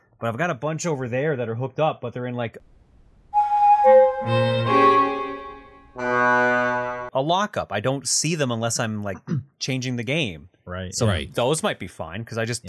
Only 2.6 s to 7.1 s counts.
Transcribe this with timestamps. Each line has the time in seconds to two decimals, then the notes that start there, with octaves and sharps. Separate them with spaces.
3.34 G#5
3.84 C5
4.23 A#2 C5
4.67 C#4 G4 G#4 C#6
5.97 B2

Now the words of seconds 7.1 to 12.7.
a lockup. I don't see them unless I'm like changing the game. Right. So Right. those might be fine because I just Yeah.